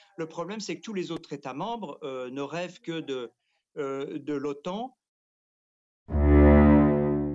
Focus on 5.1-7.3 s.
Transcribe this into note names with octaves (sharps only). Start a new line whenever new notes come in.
D2